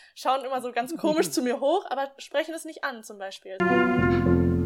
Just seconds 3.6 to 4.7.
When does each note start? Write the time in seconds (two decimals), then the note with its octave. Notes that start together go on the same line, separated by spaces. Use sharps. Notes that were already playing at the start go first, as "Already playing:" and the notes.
Already playing: F#3 F4
3.70 B3
3.98 F1
4.26 F2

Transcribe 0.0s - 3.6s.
schauen immer so ganz komisch zu mir hoch, aber sprechen es nicht an zum Beispiel,